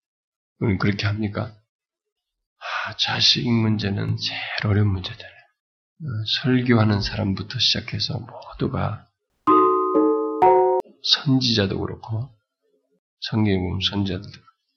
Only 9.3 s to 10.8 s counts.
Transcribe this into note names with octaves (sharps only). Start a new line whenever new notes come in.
D#4 F#4 A4 C6 D#6
D#4 A4 C#5
F#4 C5 F#5 A#5